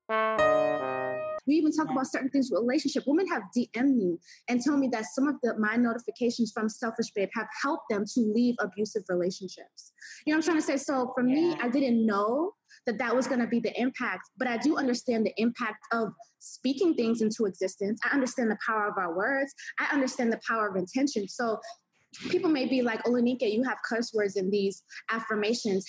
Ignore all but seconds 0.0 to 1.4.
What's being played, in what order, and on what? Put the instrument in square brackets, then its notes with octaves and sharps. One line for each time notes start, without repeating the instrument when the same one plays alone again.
[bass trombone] A3
[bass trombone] D3 [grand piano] D#5
[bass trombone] C3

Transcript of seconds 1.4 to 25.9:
We even talk about certain things relationship. Women have dm me and told me that some of the my notifications from selfish babe have helped them to leave abusive relationships. You know i'm trying to say? So for yeah. me i didn't know that that was going to be the impact. But I do understand the impact of speaking things into existence. I understand the power of our words. I understand the power of intention. So people may be like, Olanikee, you have curse words in these affirmations.